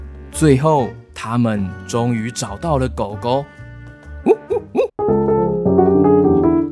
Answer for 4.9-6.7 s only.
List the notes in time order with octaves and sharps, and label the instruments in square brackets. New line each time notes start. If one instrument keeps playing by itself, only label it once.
[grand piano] G#4
C#2 A4
A4
F3
G#4
F#2 G4
F#4
G4
D3
G#4
E2 G4
E4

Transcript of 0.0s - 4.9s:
最后，他们终于找到了狗狗。